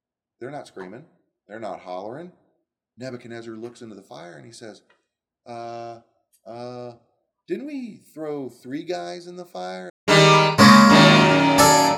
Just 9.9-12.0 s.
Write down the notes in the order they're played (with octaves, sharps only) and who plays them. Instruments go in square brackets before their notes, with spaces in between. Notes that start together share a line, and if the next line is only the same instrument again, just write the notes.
[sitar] D#3 G3 G#3
[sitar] C#3 [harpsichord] G#3 A#3 C#4
[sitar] F#2 A#2 D#3
[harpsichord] A4 D5 G#5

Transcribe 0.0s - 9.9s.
they're not screaming, they're not hollering, Nebuchadnezzar looks into the fire and he says, uh, uh, didn't we throw three guys in the fire?